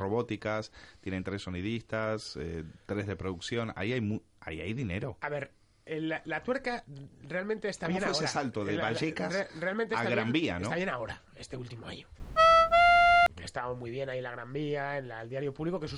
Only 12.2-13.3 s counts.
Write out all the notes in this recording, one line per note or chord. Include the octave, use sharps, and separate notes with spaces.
E5
F5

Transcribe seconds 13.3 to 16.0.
Ha estado muy bien ahí la Gran Vía, en la- el diario público, que eso